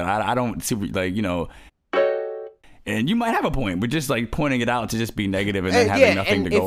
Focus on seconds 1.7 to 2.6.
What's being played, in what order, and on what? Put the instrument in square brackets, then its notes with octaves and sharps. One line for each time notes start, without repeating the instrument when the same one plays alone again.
[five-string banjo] F#4 G4 A4 C#5 D#5